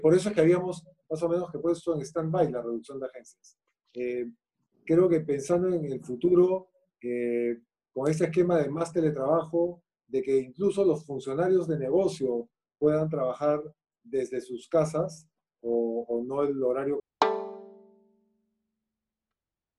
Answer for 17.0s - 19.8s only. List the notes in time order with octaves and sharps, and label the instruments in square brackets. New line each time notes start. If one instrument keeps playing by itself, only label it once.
[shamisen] G3 A3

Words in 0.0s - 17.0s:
por eso es que habíamos más o menos que puesto en stand-by la reducción de agencias. creo que pensando en el futuro, con este esquema de más teletrabajo, de que incluso los funcionarios de negocio puedan trabajar desde sus casas o, no el horario